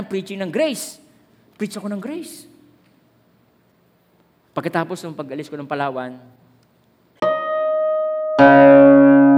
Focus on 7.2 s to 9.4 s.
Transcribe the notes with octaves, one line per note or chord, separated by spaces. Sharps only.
D#5
C#3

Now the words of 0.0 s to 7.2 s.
ng preaching ng grace. Preach ako ng grace. Pagkatapos ng pag-alis ko ng Palawan,